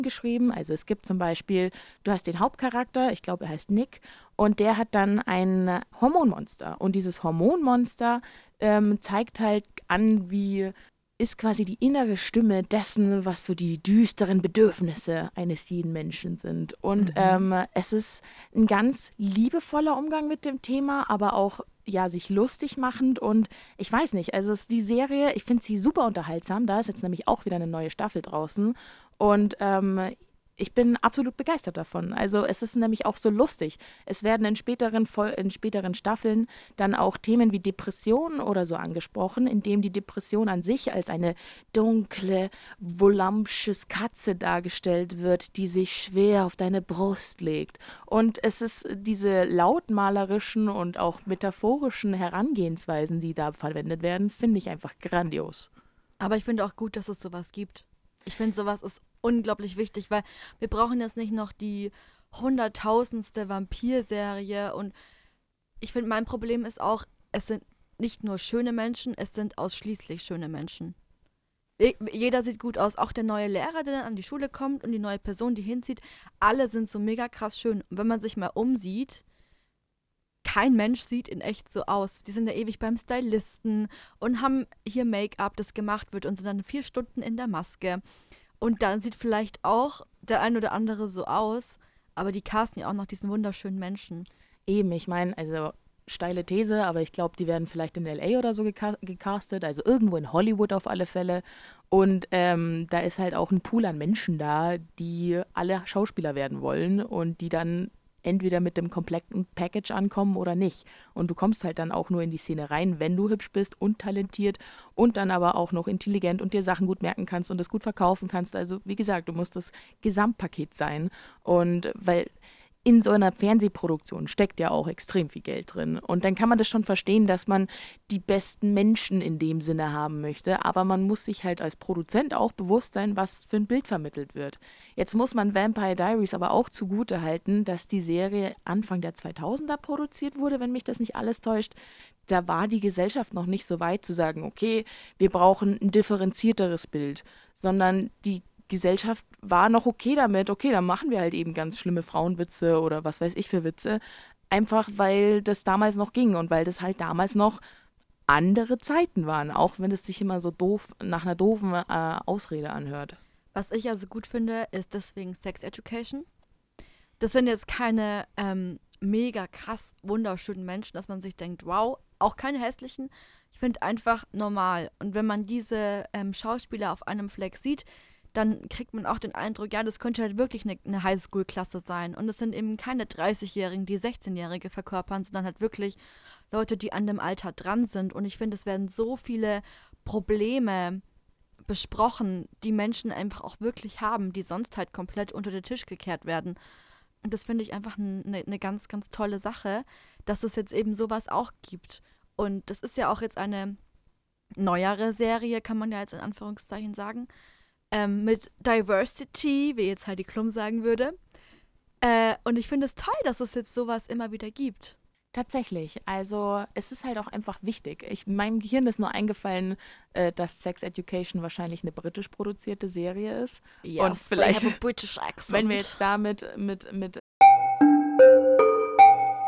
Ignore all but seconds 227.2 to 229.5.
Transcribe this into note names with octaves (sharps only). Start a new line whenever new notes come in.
G5
D4
C5
A4
G5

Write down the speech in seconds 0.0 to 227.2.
geschrieben. Also es gibt zum Beispiel, du hast den Hauptcharakter, ich glaube, er heißt Nick, und der hat dann ein Hormonmonster. Und dieses Hormonmonster ähm, zeigt halt an, wie ist quasi die innere Stimme dessen, was so die düsteren Bedürfnisse eines jeden Menschen sind. Und ähm, es ist ein ganz liebevoller Umgang mit dem Thema, aber auch ja sich lustig machend und ich weiß nicht, also es ist die Serie, ich finde sie super unterhaltsam. Da ist jetzt nämlich auch wieder eine neue Staffel draußen und ähm, ich bin absolut begeistert davon. Also es ist nämlich auch so lustig. Es werden in späteren, in späteren Staffeln dann auch Themen wie Depressionen oder so angesprochen, indem die Depression an sich als eine dunkle, voluptuous Katze dargestellt wird, die sich schwer auf deine Brust legt. Und es ist diese lautmalerischen und auch metaphorischen Herangehensweisen, die da verwendet werden, finde ich einfach grandios. Aber ich finde auch gut, dass es sowas gibt. Ich finde, sowas ist unglaublich wichtig, weil wir brauchen jetzt nicht noch die hunderttausendste Vampirserie und ich finde, mein Problem ist auch, es sind nicht nur schöne Menschen, es sind ausschließlich schöne Menschen. Jeder sieht gut aus, auch der neue Lehrer, der dann an die Schule kommt und die neue Person, die hinzieht, alle sind so mega krass schön. Und wenn man sich mal umsieht, kein Mensch sieht in echt so aus. Die sind ja ewig beim Stylisten und haben hier Make-up, das gemacht wird und sind dann vier Stunden in der Maske. Und dann sieht vielleicht auch der ein oder andere so aus, aber die casten ja auch noch diesen wunderschönen Menschen. Eben, ich meine, also steile These, aber ich glaube, die werden vielleicht in LA oder so geca gecastet, also irgendwo in Hollywood auf alle Fälle. Und ähm, da ist halt auch ein Pool an Menschen da, die alle Schauspieler werden wollen und die dann entweder mit dem kompletten Package ankommen oder nicht. Und du kommst halt dann auch nur in die Szene rein, wenn du hübsch bist und talentiert und dann aber auch noch intelligent und dir Sachen gut merken kannst und es gut verkaufen kannst. Also wie gesagt, du musst das Gesamtpaket sein. Und weil in so einer Fernsehproduktion steckt ja auch extrem viel Geld drin. Und dann kann man das schon verstehen, dass man die besten Menschen in dem Sinne haben möchte. Aber man muss sich halt als Produzent auch bewusst sein, was für ein Bild vermittelt wird. Jetzt muss man Vampire Diaries aber auch zugute halten, dass die Serie Anfang der 2000er produziert wurde, wenn mich das nicht alles täuscht. Da war die Gesellschaft noch nicht so weit zu sagen, okay, wir brauchen ein differenzierteres Bild, sondern die Gesellschaft war noch okay damit, okay, dann machen wir halt eben ganz schlimme Frauenwitze oder was weiß ich für Witze. Einfach weil das damals noch ging und weil das halt damals noch andere Zeiten waren, auch wenn es sich immer so doof nach einer doofen äh, Ausrede anhört. Was ich also gut finde, ist deswegen Sex Education. Das sind jetzt keine ähm, mega krass wunderschönen Menschen, dass man sich denkt, wow, auch keine hässlichen. Ich finde einfach normal. Und wenn man diese ähm, Schauspieler auf einem Fleck sieht, dann kriegt man auch den Eindruck, ja, das könnte halt wirklich eine, eine Highschool-Klasse sein. Und es sind eben keine 30-Jährigen, die 16-Jährige verkörpern, sondern halt wirklich Leute, die an dem Alter dran sind. Und ich finde, es werden so viele Probleme besprochen, die Menschen einfach auch wirklich haben, die sonst halt komplett unter den Tisch gekehrt werden. Und das finde ich einfach eine ne ganz, ganz tolle Sache, dass es jetzt eben sowas auch gibt. Und das ist ja auch jetzt eine neuere Serie, kann man ja jetzt in Anführungszeichen sagen ähm, mit Diversity, wie jetzt Heidi Klum sagen würde. Äh, und ich finde es toll, dass es jetzt sowas immer wieder gibt. Tatsächlich. Also es ist halt auch einfach wichtig. Ich, meinem Gehirn ist nur eingefallen, äh, dass Sex Education wahrscheinlich eine britisch produzierte Serie ist. Yes, und vielleicht, wenn wir jetzt damit mit, mit